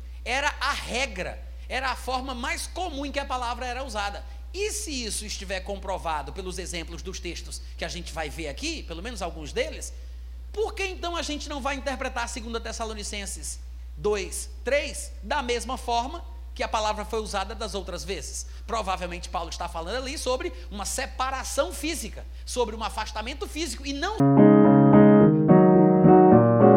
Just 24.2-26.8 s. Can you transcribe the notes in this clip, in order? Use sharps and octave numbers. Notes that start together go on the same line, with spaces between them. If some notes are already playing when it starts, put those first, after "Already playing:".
Already playing: C#3
G#3 D#4
C#3
G#3 D#4
D#3
F#3 D#4 F#4
D#3
F#3 D#4 F#4
A#2
G#3 C#4 F#4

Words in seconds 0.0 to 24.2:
era a regra era a forma mais comum em que a palavra era usada. E se isso estiver comprovado pelos exemplos dos textos que a gente vai ver aqui, pelo menos alguns deles, por que então a gente não vai interpretar 2 Tessalonicenses 2, 3 da mesma forma que a palavra foi usada das outras vezes? Provavelmente Paulo está falando ali sobre uma separação física, sobre um afastamento físico e não